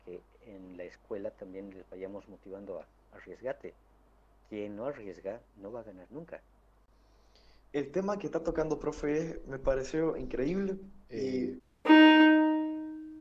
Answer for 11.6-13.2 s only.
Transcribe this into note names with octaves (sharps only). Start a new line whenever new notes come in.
D#4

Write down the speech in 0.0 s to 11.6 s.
que en la escuela también les vayamos motivando a, arriesgate. Quien no arriesga no va a ganar nunca. El tema que está tocando, profe, me pareció increíble y